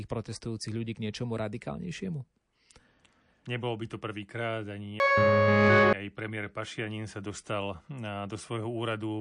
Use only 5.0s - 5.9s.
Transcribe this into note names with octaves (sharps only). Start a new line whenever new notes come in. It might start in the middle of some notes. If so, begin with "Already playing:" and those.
Already playing: C#5
G#2
G#3
F#4